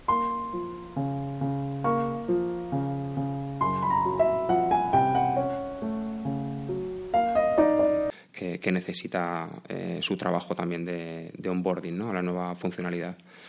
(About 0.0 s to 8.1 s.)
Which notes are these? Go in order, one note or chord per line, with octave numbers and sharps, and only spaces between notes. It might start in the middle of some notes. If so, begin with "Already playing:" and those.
A#3 C6
F3
C#3
C#3
A#3 C#6
F3
C#3
C#3
F#2 C6
B5
A#5
F#3
E5
F3 F#5
G#5
C3 G5
F#5
C#4
A3
C#3
F#3
A#3 F5
D#5
D#4 D5
D5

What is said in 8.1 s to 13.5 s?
que, necesita eh, su trabajo también de, de, onboarding, ¿no? la nueva funcionalidad.